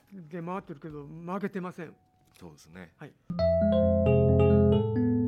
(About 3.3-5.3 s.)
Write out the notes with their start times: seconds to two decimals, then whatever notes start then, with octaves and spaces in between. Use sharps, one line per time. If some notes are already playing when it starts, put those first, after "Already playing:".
Already playing: F3
3.39 F2 E5
3.62 G#3
3.72 C5
3.83 F2
4.06 C3 G#4
4.29 F2
4.40 G#4
4.50 G#3
4.72 A2 A4
4.96 B3